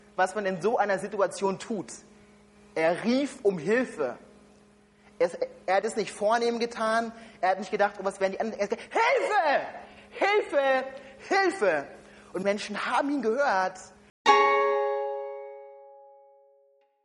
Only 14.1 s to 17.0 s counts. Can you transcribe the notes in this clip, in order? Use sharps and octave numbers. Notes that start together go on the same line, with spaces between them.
G#4 C#5 A#5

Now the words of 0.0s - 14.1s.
was man in so einer Situation tut. Er rief um Hilfe. Er, er hat es nicht vornehm getan. Er hat nicht gedacht, oh, was werden die anderen. Er hat gesagt, Hilfe! Hilfe! Hilfe! Und Menschen haben ihn gehört.